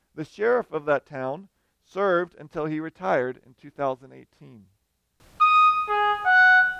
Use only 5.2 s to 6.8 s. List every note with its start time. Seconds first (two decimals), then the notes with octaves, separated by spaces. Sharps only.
5.41 D#6
5.89 G#4
6.26 F#5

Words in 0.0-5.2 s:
the sheriff of that town served until he retired in 2018.